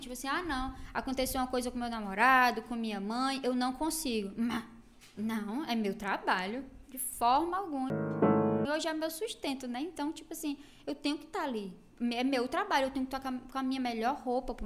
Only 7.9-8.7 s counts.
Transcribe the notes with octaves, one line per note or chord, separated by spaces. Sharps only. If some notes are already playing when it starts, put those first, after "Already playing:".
Already playing: G#2 D#3 A3 C#4 E4
G#2 D#3 A3 C#4 E4